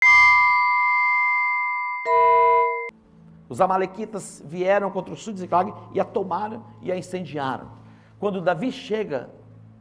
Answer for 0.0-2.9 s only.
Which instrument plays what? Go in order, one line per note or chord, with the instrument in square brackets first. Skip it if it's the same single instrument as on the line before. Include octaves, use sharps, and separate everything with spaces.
[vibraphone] B5 D6 [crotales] C7
[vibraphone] A#4 E5 B5